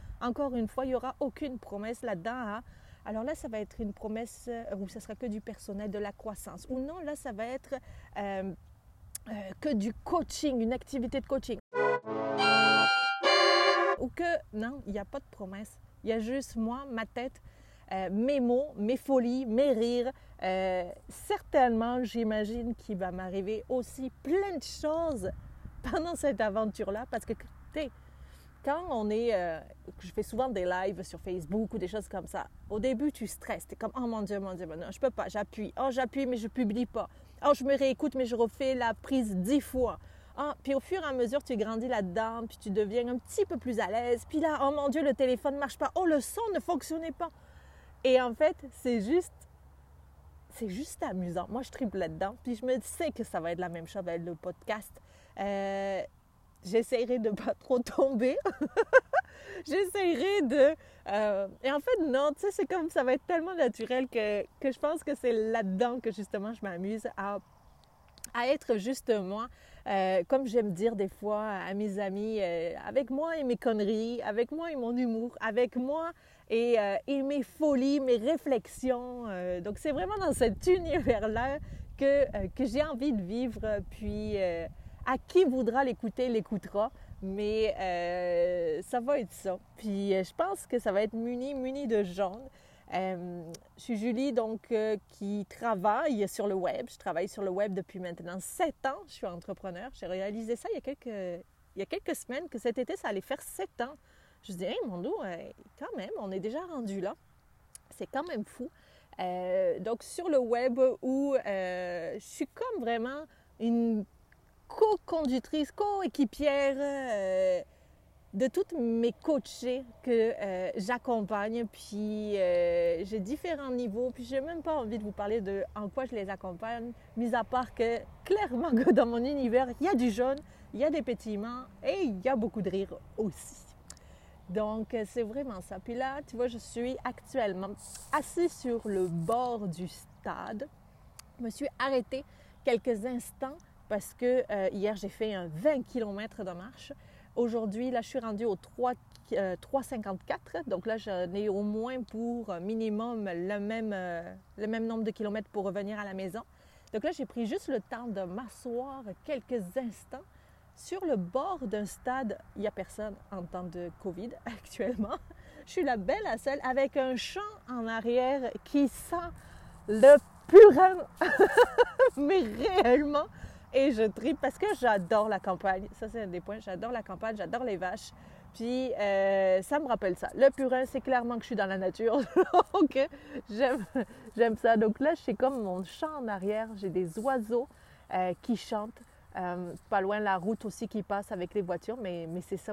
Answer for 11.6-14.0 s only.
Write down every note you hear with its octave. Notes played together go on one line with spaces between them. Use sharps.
C#3 G#3 B4
A2 C#3 A3
G5 F6
F4 G4 C#5 D5 C7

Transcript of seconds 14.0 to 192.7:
Ou que, non, il n'y a pas de promesse. Il y a juste moi, ma tête, euh, mes mots, mes folies, mes rires. Euh, certainement, j'imagine qu'il va m'arriver aussi plein de choses pendant cette aventure-là parce que, tu quand on est. Euh, je fais souvent des lives sur Facebook ou des choses comme ça. Au début, tu stresses. Tu es comme, oh mon Dieu, mon Dieu, non, je peux pas, j'appuie. Oh, j'appuie, mais je publie pas. Oh, je me réécoute, mais je refais la prise dix fois. Ah, puis au fur et à mesure, tu grandis là-dedans, puis tu deviens un petit peu plus à l'aise. Puis là, oh mon Dieu, le téléphone ne marche pas. Oh, le son ne fonctionnait pas. Et en fait, c'est juste c'est juste amusant. Moi, je triple là-dedans. Puis je me sais que ça va être la même chose avec le podcast. Euh, j'essaierai de pas trop tomber. j'essaierai de... Euh, et en fait, non, tu sais, c'est comme ça va être tellement naturel que, que je pense que c'est là-dedans que justement je m'amuse à à être juste moi, euh, comme j'aime dire des fois à mes amis, euh, avec moi et mes conneries, avec moi et mon humour, avec moi et, euh, mes folies, mes réflexions. donc c'est vraiment dans cet univers-là que, que j'ai envie de vivre. Puis à qui voudra l'écouter, l'écoutera. Mais ça va être ça. Puis je pense que ça va être muni, muni de jaune. Euh, je suis Julie, donc, euh, qui travaille sur le web. Je travaille sur le web depuis maintenant sept ans. Je suis entrepreneur. J'ai réalisé ça il y, a quelques, il y a quelques semaines, que cet été, ça allait faire sept ans. Je me dis, hey, mon dos, euh, quand même, on est déjà rendu là. C'est quand même fou. donc, sur le web, où je suis comme vraiment une co-conductrice, co-équipière de toutes mes coachées que euh, j'accompagne, puis euh, j'ai différents niveaux, puis j'ai même pas envie de vous parler de en quoi je les accompagne, mis à part que clairement que dans mon univers, il y a du jaune, il y a des pétillements et il y a beaucoup de rire aussi. Donc euh, c'est vraiment ça. Puis là, tu vois, je suis actuellement assis sur le bord du stade. Je me suis arrêtée quelques instants parce que hier j'ai fait un 20 km de marche. Aujourd'hui, là, je suis rendue au 3, 3,54. Euh, Donc là, j'en ai au moins pour minimum le même, euh, le même nombre de kilomètres pour revenir à la maison. Donc là, j'ai pris juste le temps de m'asseoir quelques instants sur le bord d'un stade. Il n'y a personne en temps de COVID actuellement. Je suis la belle à seule avec un champ en arrière qui sent le purin, mais réellement et je tripe parce que j'adore la campagne. Ça, c'est un des points. J'adore la campagne, j'adore les vaches. Puis, euh, ça me rappelle ça. Le purin, c'est clairement que je suis dans la nature. Donc, j'aime, ça. Donc là, c'est comme mon champ en arrière. J'ai des oiseaux euh, qui chantent. Euh, pas loin la route aussi qui passe avec les voitures, mais, mais c'est ça